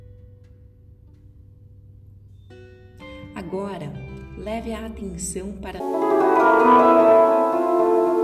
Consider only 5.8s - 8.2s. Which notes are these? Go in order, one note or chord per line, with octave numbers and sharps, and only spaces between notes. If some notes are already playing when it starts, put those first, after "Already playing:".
Already playing: A3 C#4 F#4
E4
G#4
G4
A3 F#4
A#3 A#4 B4
A3
B3 B4
C#4
E4 E5
A3
C4
F4
A3
A3